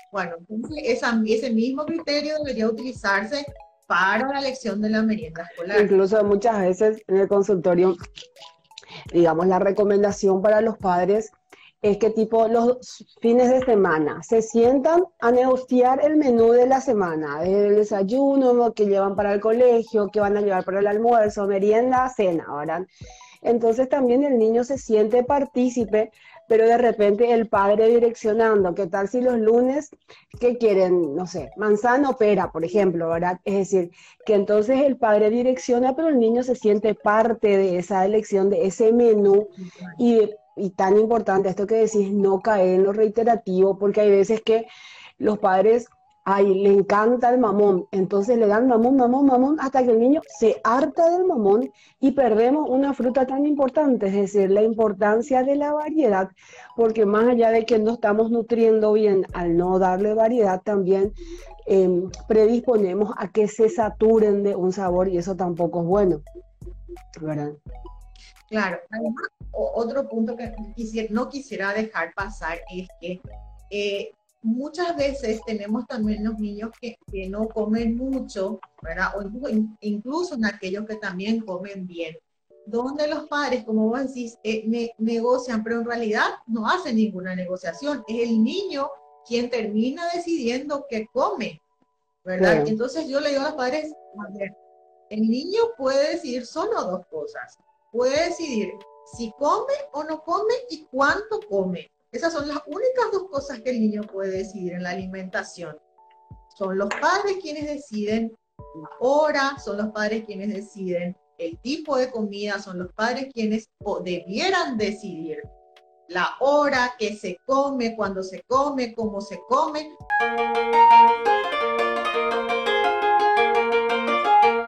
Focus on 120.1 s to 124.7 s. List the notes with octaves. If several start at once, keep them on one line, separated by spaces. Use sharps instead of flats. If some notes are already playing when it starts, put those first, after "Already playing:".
Already playing: G#5
A#3
A#3
A#3
D#4 A#5
A#3
A#3
G#4 C5
F4
D5
A#3
F4 D5
F4
D#5
A#3
A#3 C5
A#3 C5
G#4 C5
F4
G#4
G#4
A#3
A#3
A#3
A#3 C5
F4 D5
G#4 F5
A#3